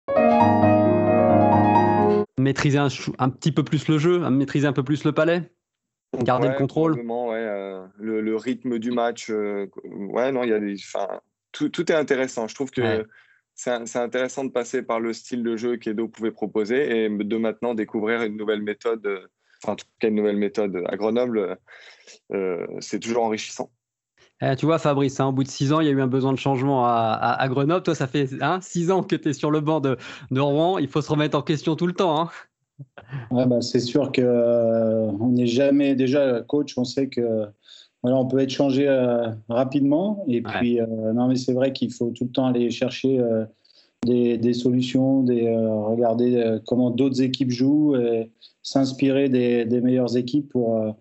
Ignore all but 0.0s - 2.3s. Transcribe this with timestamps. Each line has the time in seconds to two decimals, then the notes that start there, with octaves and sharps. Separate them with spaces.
0.08 C#5
0.16 A#3 D#5
0.24 F5
0.31 G#5
0.40 G#2 A#5
0.62 G#2 D#5
0.85 F3
1.07 A#3 D#5
1.19 C#5
1.29 G#2 F5
1.41 G#5
1.52 G#2 A#5
1.64 G#5
1.75 F3 A#5
1.86 G#5
1.97 G#3